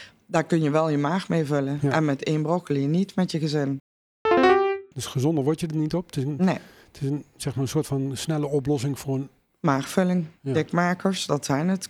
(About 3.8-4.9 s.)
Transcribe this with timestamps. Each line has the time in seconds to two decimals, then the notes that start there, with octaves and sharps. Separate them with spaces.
4.25 A4
4.31 F4
4.37 C4
4.43 F#4
4.49 G4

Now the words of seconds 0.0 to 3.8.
Daar kun je wel je maag mee vullen. Ja. En met één broccoli niet met je gezin.